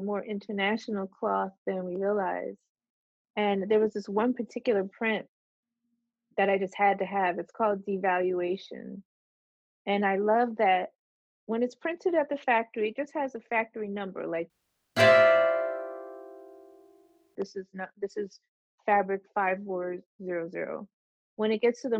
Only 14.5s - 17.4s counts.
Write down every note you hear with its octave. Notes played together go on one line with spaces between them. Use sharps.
E4 F4 G4 C5 D5 E5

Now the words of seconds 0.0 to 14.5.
more international cloth than we realize. And there was this one particular print that I just had to have. It's called Devaluation. And I love that when it's printed at the factory, it just has a factory number. Like